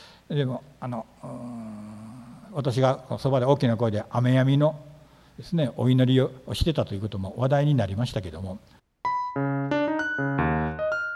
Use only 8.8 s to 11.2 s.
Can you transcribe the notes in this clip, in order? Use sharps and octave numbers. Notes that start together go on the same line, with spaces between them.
B5
C#3
D4
D#4
F#6
C#3
D#2
D#5
F6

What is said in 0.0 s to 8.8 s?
でもあの私がそばで大きな声で雨やみのですねお祈りをしてたということも話題になりましたけども